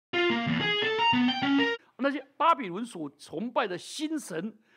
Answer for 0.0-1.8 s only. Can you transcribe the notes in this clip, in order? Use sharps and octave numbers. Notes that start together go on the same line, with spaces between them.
F4
A#3
E2
G#4
A4
A#5
B3
G5
C#4
A#4